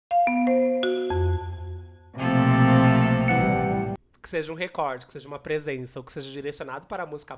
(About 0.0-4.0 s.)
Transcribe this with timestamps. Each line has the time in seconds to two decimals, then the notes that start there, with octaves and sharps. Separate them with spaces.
0.11 F5
0.27 B3
0.47 C5
0.83 F#4
1.10 F2
2.18 B1 C3 F3 A3 A#3 C4 A4
3.28 A1 E3 G3 F#5 C#7